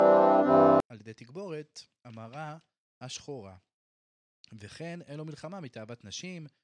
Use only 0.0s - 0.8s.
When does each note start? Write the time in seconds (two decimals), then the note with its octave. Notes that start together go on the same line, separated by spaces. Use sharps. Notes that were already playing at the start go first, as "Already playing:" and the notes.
Already playing: G2 E3 G3 C4 D4
0.43 G2 E3 G3 C4